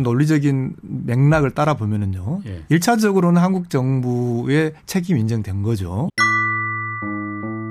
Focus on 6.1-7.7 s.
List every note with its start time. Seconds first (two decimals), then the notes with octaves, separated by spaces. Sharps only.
6.18 A2 D6 F#6 B6
7.02 G#2
7.43 A2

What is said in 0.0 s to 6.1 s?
논리적인 맥락을 따라 보면은요. 예. 1차적으로는 한국 정부의 책임 인정된 거죠.